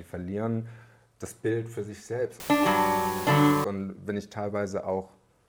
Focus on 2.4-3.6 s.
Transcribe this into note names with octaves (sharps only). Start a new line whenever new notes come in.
D4
G2 F#3
G2 D3 F#3 D4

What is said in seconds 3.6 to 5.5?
Und wenn ich teilweise auch